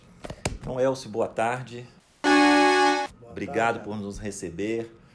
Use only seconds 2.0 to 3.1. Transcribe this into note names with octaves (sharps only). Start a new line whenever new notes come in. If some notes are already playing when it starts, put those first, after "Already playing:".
D4 F#4 G#5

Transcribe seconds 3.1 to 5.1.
Boa Obrigado tarde. por nos receber,